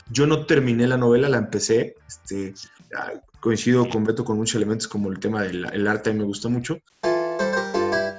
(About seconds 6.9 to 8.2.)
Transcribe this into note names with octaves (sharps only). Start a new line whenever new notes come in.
E3 F4 A4
G3 A4 C5
C5
G4 A#4
G2 F4 A4
E4 G4